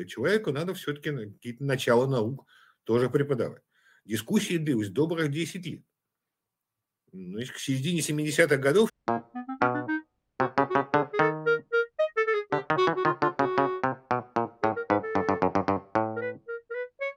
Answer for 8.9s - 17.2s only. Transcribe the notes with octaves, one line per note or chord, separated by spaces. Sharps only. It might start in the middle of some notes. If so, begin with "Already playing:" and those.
A#2 A#3
B3
C4
B2 C#4
D4
D#4
C3 F#4
C#3 G4
F#4
C#3 G4
D3 G#4
G#4
D#3 A4
A#4
A#4
D#5
A4
A4
G#4
D3 G4
D#3
F#4
E3
F#4
D#3 F4
D3 F4
C#3 F#4
C#3
C3
B2
A#2
A2 G#4
A#4
G#2 B4
A4
G2
G2
F#2
G2
G2
A2
A#4
B4
A#4
A#4
B4
C#5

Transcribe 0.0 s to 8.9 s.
человек, надо все-таки какие-то начала наук тоже преподавать. Дискуссии длилась добрых 10 лет. Значит, к середине 70-х годов